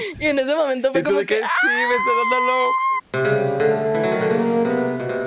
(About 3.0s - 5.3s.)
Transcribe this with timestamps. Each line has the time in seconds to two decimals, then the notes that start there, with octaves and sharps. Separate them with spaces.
3.14 C3
3.25 C#3 G3
3.59 D3 A3
3.95 E3
4.04 F#3
4.12 D#3
4.21 D3
4.30 C#3 A#3
4.65 C3 B3
5.00 B2
5.09 C3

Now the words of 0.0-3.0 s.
Y en ese momento fue como que, sí, me está dando lo